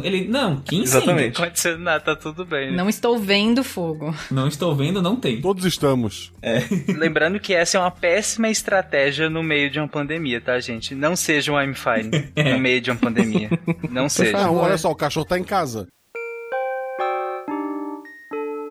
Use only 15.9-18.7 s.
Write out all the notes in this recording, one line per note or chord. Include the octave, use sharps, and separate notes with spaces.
A#4 D7
C5 G5
F#4 C5 D5 G5 D#6 E6
D4 D#4 G4
A#6
D4 A4